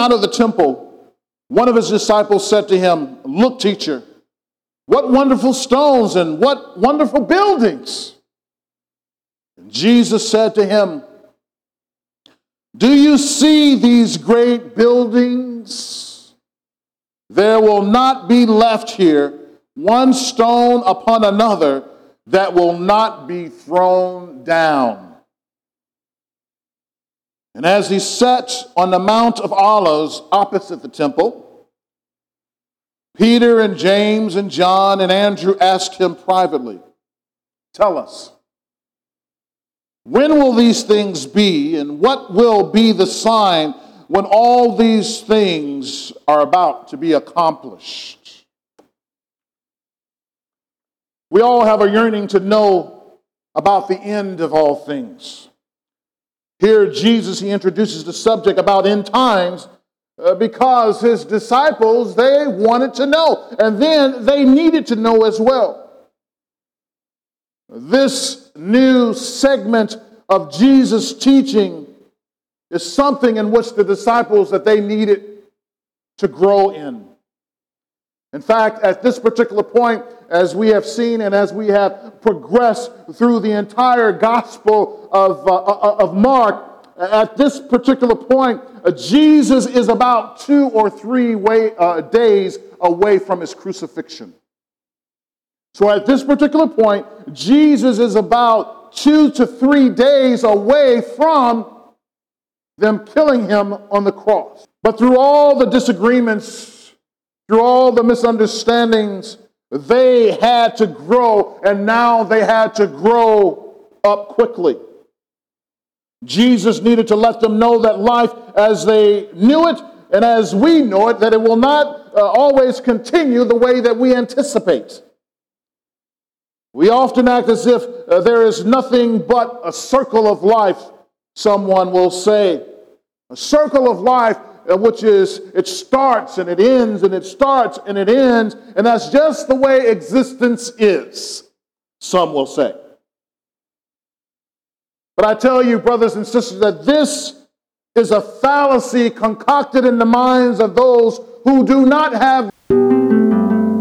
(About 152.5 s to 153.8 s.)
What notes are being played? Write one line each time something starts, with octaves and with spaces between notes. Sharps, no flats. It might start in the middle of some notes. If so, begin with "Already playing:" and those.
B2 G4
C4
A3
G2
A3